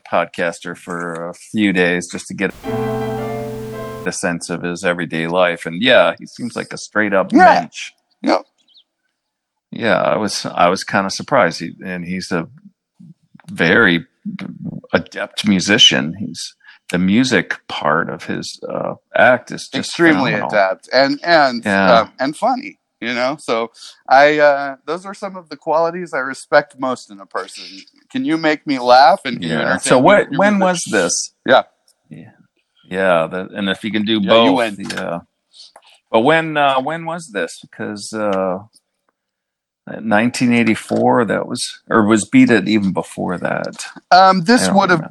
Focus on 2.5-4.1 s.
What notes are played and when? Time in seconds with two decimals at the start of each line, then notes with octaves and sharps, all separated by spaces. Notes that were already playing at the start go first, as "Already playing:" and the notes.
2.64 B2 A3 C4 E5 G5
2.82 E5 G5
3.01 E5 G5
3.18 D5 F5
3.72 C5 E5